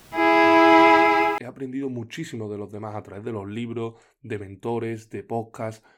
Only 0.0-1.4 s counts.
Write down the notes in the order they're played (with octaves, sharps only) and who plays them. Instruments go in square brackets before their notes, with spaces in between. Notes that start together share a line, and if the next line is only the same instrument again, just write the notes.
[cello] E4 G#4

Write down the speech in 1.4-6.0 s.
He aprendido muchísimo de los demás a través de los libros, de mentores, de podcasts,